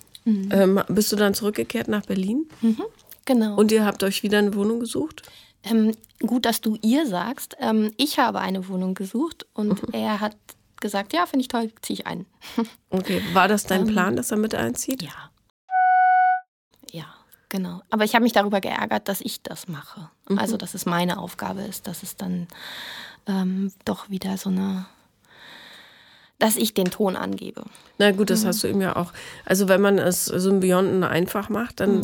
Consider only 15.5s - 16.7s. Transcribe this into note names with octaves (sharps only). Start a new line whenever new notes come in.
F#5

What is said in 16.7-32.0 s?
ja, genau. Aber ich habe mich darüber geärgert, dass ich das mache. Mhm. Also, dass es meine Aufgabe ist, dass es dann ähm, doch wieder so eine dass ich den Ton angebe. Na gut, das mhm. hast du eben ja auch. Also wenn man es Symbionten einfach macht, dann mhm.